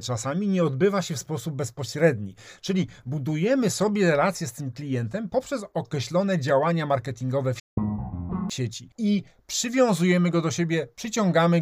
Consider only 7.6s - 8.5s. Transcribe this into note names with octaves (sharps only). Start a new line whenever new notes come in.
G#2
B1
F2
F3 G#3 A3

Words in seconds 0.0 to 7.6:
czasami nie odbywa się w sposób bezpośredni. Czyli budujemy sobie relacje z tym klientem poprzez określone działania marketingowe w